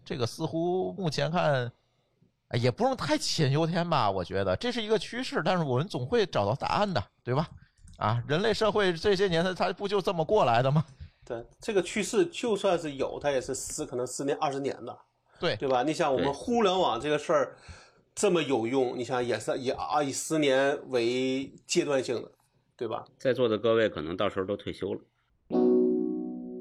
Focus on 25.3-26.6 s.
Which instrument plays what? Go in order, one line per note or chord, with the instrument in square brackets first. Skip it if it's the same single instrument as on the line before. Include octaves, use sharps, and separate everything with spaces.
[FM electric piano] F#3 G3 B3 C#4 D#4 F#4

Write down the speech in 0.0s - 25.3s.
这个似乎目前看。哎也不用太杞人忧天吧，我觉得这是一个趋势，但是我们总会找到答案的，对吧？啊，人类社会这些年它它不就这么过来的吗？对，这个趋势就算是有，它也是十可能十年二十年的，对对吧？你想我们互联网这个事儿这么有用，你想也是以啊以十年为阶段性的，对吧？在座的各位可能到时候都退休了，